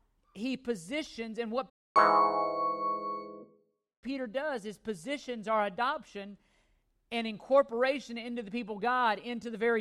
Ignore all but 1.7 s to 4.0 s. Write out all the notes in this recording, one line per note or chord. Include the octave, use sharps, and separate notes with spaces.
G#2 E3 G#3 C#6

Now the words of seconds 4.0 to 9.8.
Peter does is positions our adoption and incorporation into the people God, into the very